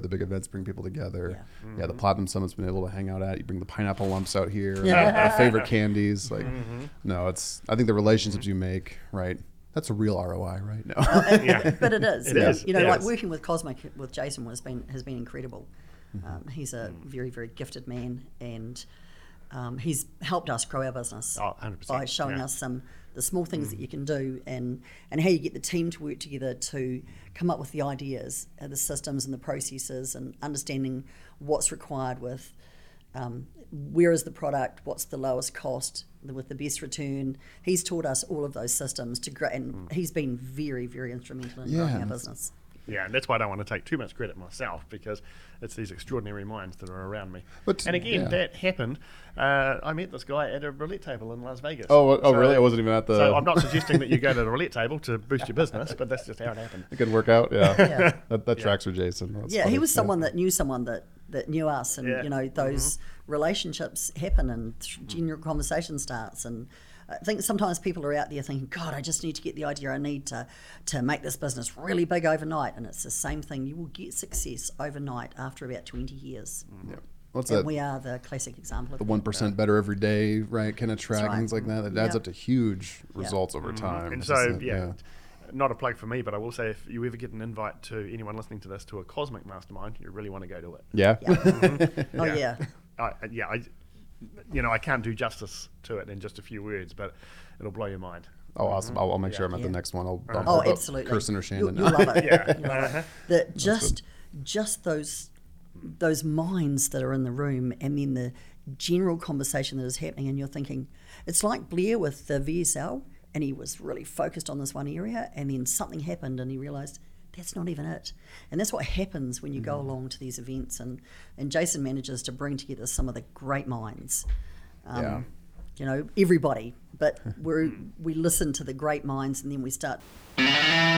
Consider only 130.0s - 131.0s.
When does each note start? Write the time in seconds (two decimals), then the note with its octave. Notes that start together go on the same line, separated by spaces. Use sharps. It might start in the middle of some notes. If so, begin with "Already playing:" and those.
130.38 C3
130.46 C#3
130.54 D3
130.62 D#3
130.70 E3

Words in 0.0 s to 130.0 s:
The big events bring people together. Yeah. Yeah, the Platinum Summit's been able to hang out at. You bring the pineapple lumps out here. Yeah. Our favorite candies. Like, no, it's. I think the relationships you make, right? That's a real ROI, right? No. Yeah. but it is. It You know- is, You know, it like is. working with Cosmic with Jason was been has been incredible. Mm-hmm. Um, he's a Mm. very very gifted man, and um, he's helped us grow our business Oh, by showing yeah. Us some the small things that you can do and and how you get the team to work together to come up with the ideas, uh, the systems and the processes, and understanding what's required with. Um, where is the product? What's the lowest cost the- with the best return? He's taught us all of those systems to grow, and Mm. he's been very, very instrumental in Yeah, growing our business. Yeah, and that's why I don't want to take too much credit myself because it's these extraordinary minds that are around me. But, and again, yeah. that happened. Uh, I met this guy at a roulette table in Las Vegas. Oh, oh, really? I wasn't even at the- So I'm not suggesting that you go to the roulette table to boost your business, but that's just how it happened. it could work out. Yeah. Yeah. That, that tracks for Jason. That's yeah, funny. he was someone that knew someone that that knew us, and Yeah. you know those relationships happen, and th- general conversation starts, and. I think sometimes people are out there thinking, God, I just need to get the idea I need to, to make this business really big overnight. And it's the same thing. You will get success overnight after about 20 years. Mm-hmm. Yeah. What's And that? we are the classic example of the that. one percent better every day, right? Kind of track right. things like that. It adds Yeah. up to huge results over mm-hmm. time. And so, just that- yeah, not a plug for me, but I will say if you ever get an invite to anyone listening to this to a cosmic mastermind, you really want to go to it. yeah, Yeah. Mm-hmm. oh, Yeah. yeah. I, yeah, I, you know, I can't do justice to it in just a few words, but it'll blow your mind. Oh, awesome! I'll, I'll make sure I'm at the next one. I'll uh-huh. bump Oh, absolutely. Kirsten or Shannon. You, will love it. Yeah. You'll love it. Uh-huh. That just just those those minds that are in the room, and then the general conversation that is happening, and you're thinking, it's like Blair with the VSL, and he was really focused on this one area, and then something happened, and he realised that's not even it. And that's what happens when you go along to these events. And, and Jason manages to bring together some of the great minds. Um, Yeah. You know, everybody, but we we listen to the great minds and then we start